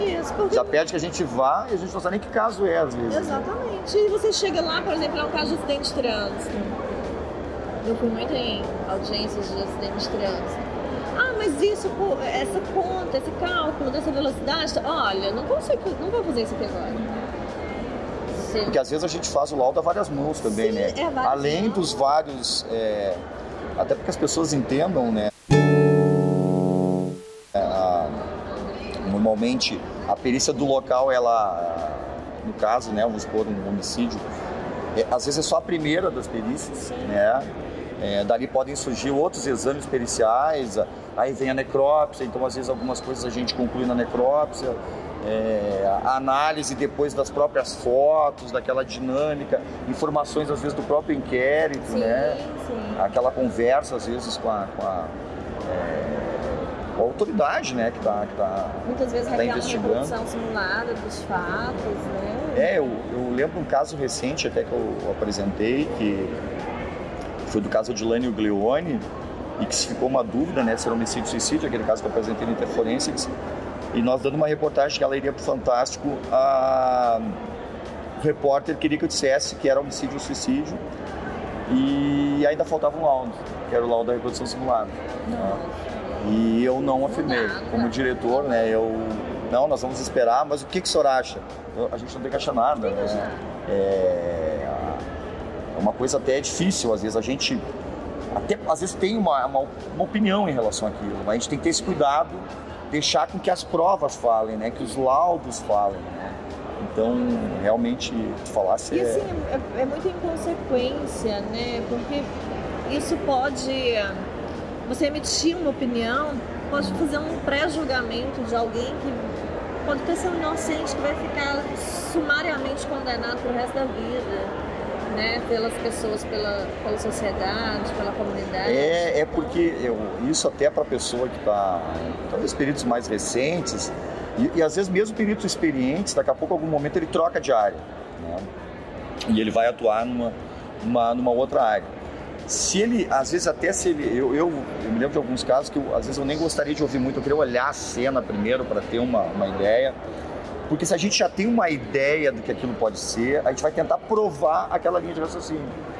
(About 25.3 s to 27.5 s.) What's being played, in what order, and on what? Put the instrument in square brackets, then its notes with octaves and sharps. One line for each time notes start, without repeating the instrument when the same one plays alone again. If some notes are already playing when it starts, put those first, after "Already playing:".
[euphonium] F#2 [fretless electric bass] D3 [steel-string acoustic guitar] A4 G#5